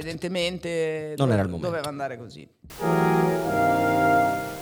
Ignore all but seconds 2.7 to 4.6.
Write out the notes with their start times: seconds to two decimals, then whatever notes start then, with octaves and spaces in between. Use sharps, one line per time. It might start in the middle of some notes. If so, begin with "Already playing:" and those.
2.81 E3 F#3 A3 G4 G#4 A#4
3.45 G2 C3 D#3 A#3 F5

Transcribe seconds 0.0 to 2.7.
evidentemente non era il momento. doveva andare così.